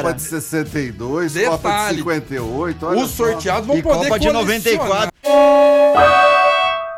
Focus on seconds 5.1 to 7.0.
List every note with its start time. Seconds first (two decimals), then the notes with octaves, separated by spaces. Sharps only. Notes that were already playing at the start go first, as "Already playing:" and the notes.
5.25 C#4 D5 G#5
5.95 E5 F#5 C#6 D#6 G6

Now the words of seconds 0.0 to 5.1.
Copa de 62, Copa de Detalhe, 58. olha Os só. sorteados vão E poder Copa de 94 colecionar.